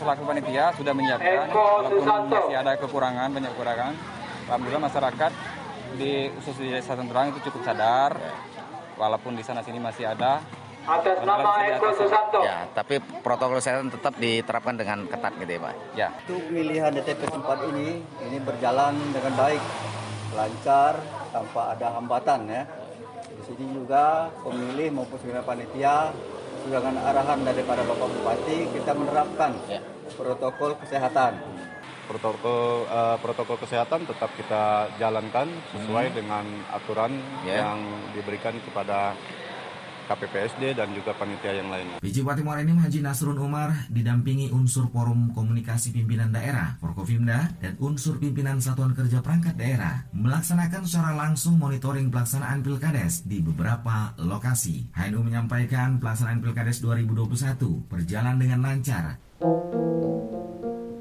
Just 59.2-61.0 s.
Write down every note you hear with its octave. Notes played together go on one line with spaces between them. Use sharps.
E3 F3
E3 A#3
A2
F3
A#3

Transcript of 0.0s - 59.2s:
selaku panitia sudah menyiapkan walaupun masih ada kekurangan banyak kekurangan. Alhamdulillah masyarakat di khusus di desa Tenterang itu cukup sadar walaupun di sana sini masih ada atas nama Eko Susanto. Ya, tapi protokol kesehatan tetap diterapkan dengan ketat gitu ya Pak. Ya. Untuk pemilihan DTP tempat ini, ini berjalan dengan baik, lancar, tanpa ada hambatan ya. Di sini juga pemilih maupun segenap panitia dengan arahan daripada Bapak Bupati kita menerapkan ya. protokol kesehatan. Protokol uh, protokol kesehatan tetap kita jalankan sesuai hmm. dengan aturan ya. yang diberikan kepada KPPSD dan juga panitia yang lainnya. PJ Bupati Morenim Haji Nasrun Umar didampingi unsur Forum Komunikasi Pimpinan Daerah, Forkopimda, dan unsur pimpinan Satuan Kerja Perangkat Daerah melaksanakan secara langsung monitoring pelaksanaan Pilkades di beberapa lokasi. HNU menyampaikan pelaksanaan Pilkades 2021 berjalan dengan lancar